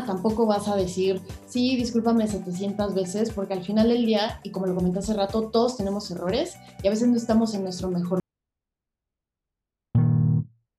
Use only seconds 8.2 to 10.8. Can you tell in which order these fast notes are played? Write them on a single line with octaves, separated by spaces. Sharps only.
A#2 D#3 G2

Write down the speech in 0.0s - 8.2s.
Tampoco vas a decir, sí, discúlpame 700 veces, porque al final del día, y como lo comenté hace rato, todos tenemos errores y a veces no estamos en nuestro mejor